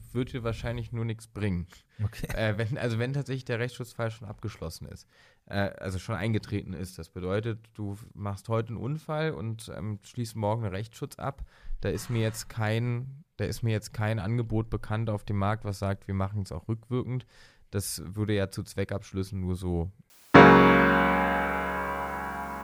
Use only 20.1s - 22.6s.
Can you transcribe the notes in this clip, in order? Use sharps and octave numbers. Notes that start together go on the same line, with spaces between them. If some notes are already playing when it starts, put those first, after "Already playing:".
C#2 C#3 F#3 A#3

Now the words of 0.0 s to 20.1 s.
wird dir wahrscheinlich nur nichts bringen. Okay. Äh, wenn, also wenn tatsächlich der Rechtsschutzfall schon abgeschlossen ist, äh, also schon eingetreten ist, das bedeutet, du machst heute einen Unfall und ähm, schließt morgen einen Rechtsschutz ab, da ist mir jetzt kein, da ist mir jetzt kein Angebot bekannt auf dem Markt, was sagt, wir machen es auch rückwirkend. Das würde ja zu Zweckabschlüssen nur so